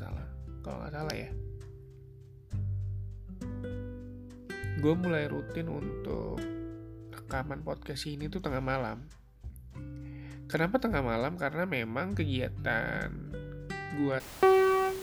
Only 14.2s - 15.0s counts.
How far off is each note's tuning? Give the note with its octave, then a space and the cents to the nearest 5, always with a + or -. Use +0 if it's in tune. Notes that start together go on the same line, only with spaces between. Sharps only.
F#4 +45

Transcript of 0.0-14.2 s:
salah. Kalau nggak salah ya. Gue mulai rutin untuk rekaman podcast ini tuh tengah malam. Kenapa tengah malam? Karena memang kegiatan gua